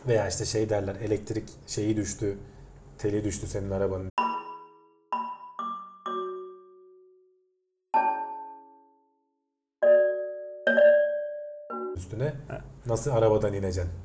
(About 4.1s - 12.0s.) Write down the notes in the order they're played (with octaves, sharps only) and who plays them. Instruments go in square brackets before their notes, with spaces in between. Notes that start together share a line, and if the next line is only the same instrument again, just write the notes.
[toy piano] E4 G#4 B4 B5
B5
D6
F#4 C#5 D6
C#4 E4 G#4 C#5 A5
F#4 A4 C#5 D5
C#5
D5
D4 F#4 B4